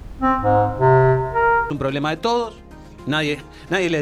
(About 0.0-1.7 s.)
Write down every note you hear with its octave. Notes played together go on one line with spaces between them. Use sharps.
C4
G#2
C3
A#4